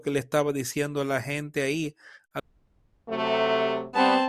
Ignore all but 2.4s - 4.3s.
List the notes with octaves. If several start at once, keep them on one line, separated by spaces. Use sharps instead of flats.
C3 F#3 A3
G3 B3 C4 A5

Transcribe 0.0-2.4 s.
que le estaba diciendo a la gente ahí, a